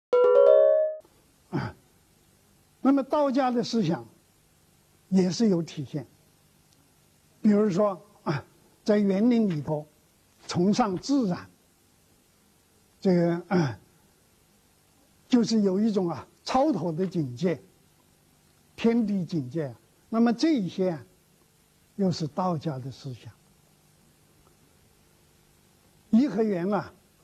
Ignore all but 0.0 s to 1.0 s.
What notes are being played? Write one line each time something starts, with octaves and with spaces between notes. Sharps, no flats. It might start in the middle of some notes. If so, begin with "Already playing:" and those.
B4
G#4
C#5
D#5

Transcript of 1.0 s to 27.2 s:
啊。那么道家的思想也是有体现，比如说啊，在园林里头崇尚自然，这个啊，就是有一种啊超脱的境界，天地境界。那么这一些啊，又是道家的思想。颐和园啊，